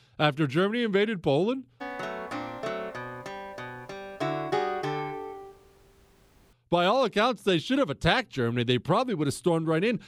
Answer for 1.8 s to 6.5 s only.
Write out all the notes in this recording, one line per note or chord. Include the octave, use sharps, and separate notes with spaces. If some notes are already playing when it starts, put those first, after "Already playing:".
Already playing: B3 C#4
F#3 A3
A#2 C4 D4
F#3 A3
B2
G3
B2
G3
D3 E4 F#4
G3 F#4 G#4
D3 G4 A4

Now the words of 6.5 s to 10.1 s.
by all accounts, they should have attacked Germany. They probably would have stormed right in.